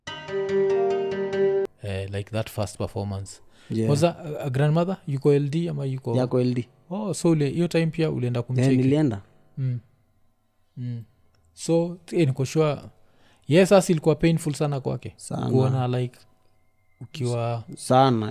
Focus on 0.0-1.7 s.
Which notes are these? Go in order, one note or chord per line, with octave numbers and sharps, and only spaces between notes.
D#4 B5
G3
G3
A#3
D#4
G3
G3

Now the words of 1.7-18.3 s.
Eh, like that first performance. Yeah. a grandmother yuko ld ama yuko? Yako ld oh, so ule hiyo time pia ulienda yeah, kumcheki? nilienda. Mm. Mm. so eh, nikoshua yes as ilikuwa painful sana kwake. Kuona like ukiwa sana.